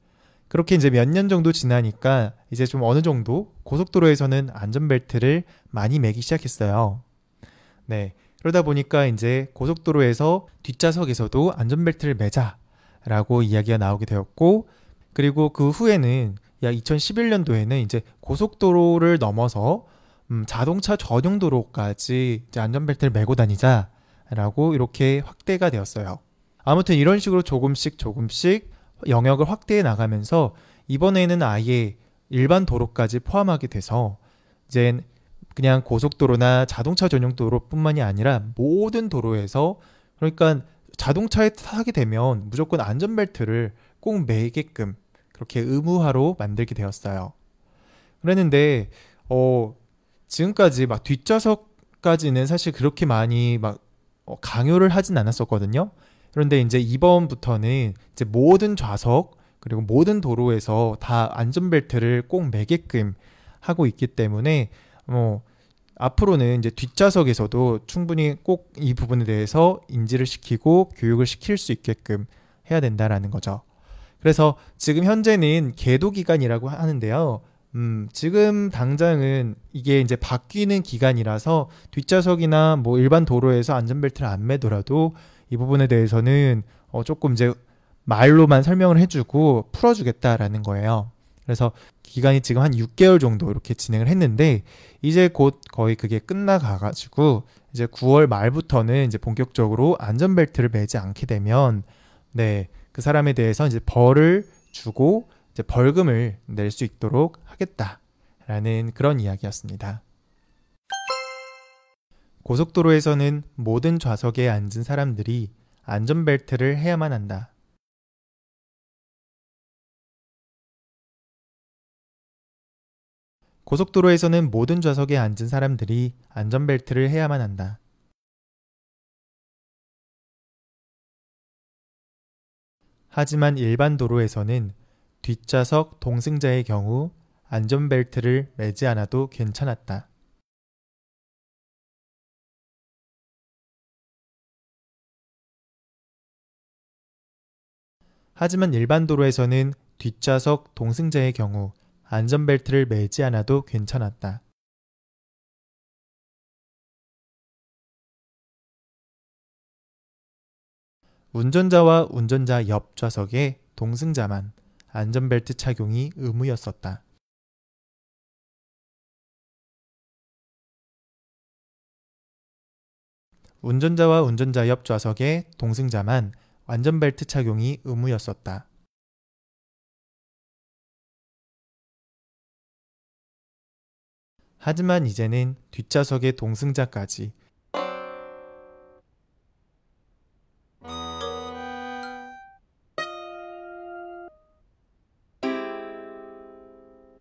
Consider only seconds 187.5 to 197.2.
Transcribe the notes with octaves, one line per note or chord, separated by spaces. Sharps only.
F#3 C4 D4
E2 B3 D#6
A#4 C#5 D6
G5
F6
F4 D#5 F5
G#3 C4 E4 G4